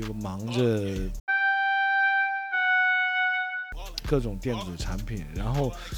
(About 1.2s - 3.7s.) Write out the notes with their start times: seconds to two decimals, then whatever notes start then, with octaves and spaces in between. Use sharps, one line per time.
1.29 G5
2.53 F#5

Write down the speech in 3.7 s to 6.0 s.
各种电子产品，然后